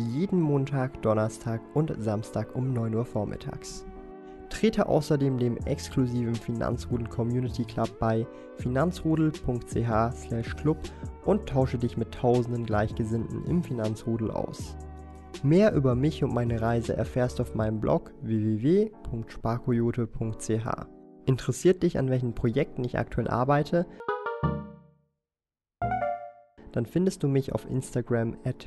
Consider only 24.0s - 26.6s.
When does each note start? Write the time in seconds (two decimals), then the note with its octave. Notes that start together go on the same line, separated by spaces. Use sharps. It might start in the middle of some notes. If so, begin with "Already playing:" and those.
Already playing: A#4
24.08 G#4 B4
24.26 A#4 D5
24.43 D#2 D3 F3 G#3 A#4 D5
25.82 B1 A#2 G#3 B3 F5
25.91 F#5
26.01 D5 F5